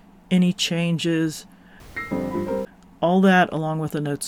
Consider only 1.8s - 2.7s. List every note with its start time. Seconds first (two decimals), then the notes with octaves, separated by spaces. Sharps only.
1.96 E6 A#6 C7
2.11 F2 D3 G3 C4 D4
2.31 G2 F3 B5
2.46 G3 C4 A#4 C5